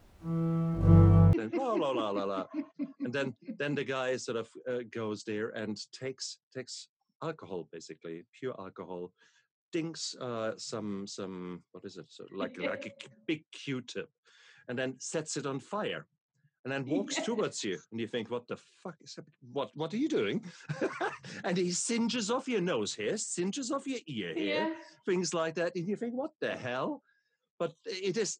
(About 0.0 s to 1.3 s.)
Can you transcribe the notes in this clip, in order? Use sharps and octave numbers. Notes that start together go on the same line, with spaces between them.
E3
G1 E3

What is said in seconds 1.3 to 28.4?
And la la la la la. And then then the guy sort of uh, goes there and takes takes alcohol, basically pure alcohol, dinks uh, some some what is it? So like like a big Q-tip, and then sets it on fire, and then walks towards you, and you think, "What the fuck is that? What what are you doing?" and he singes off your nose here, singes off your ear here, yeah. things like that, and you think, "What the hell?" But it is.